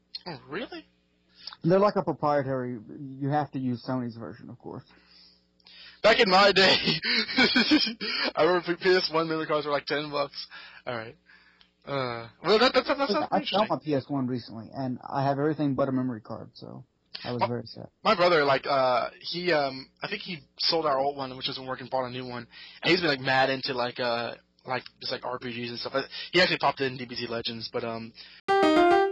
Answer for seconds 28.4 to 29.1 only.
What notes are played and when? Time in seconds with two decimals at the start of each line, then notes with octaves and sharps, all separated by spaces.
28.48 G4
28.63 D#4
28.76 F4
28.91 G4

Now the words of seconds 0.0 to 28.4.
Oh, really? They're like a proprietary. You have to use Sony's version, of course. Back in my day, I remember PS1 memory cards were like ten bucks. All right. Uh, well, that that, that, that sounds I interesting. found my PS1 recently, and I have everything but a memory card, so I was Oh. very sad. My brother, like, uh, he, um, I think he sold our old one, which isn't working, bought a new one, and he's been like mad into like, uh, like just like RPGs and stuff. Uh, He actually popped in DBZ Legends, but um,